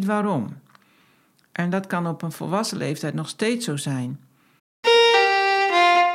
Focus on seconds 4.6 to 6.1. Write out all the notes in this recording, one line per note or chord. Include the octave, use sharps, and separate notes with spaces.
A#4
G4
F4